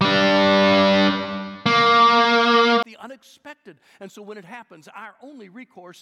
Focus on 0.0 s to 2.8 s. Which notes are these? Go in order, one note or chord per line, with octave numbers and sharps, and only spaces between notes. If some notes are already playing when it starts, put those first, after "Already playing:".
G3 D4
A#3